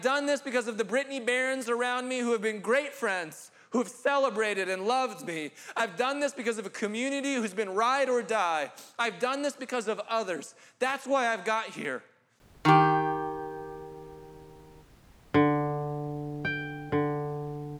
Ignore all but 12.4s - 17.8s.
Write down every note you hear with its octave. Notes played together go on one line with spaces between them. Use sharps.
D#3 G4
D3
G5
D3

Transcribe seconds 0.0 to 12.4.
done this because of the Brittany Barons around me who have been great friends, who have celebrated and loved me. I've done this because of a community who's been ride or die. I've done this because of others. That's why I've got here.